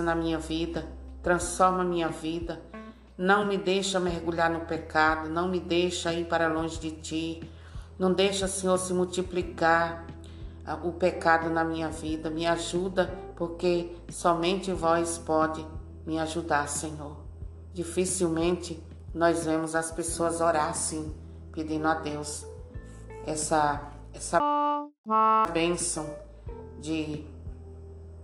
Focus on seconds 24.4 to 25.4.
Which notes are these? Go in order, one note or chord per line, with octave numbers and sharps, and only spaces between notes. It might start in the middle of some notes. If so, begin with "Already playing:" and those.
Already playing: D4
A3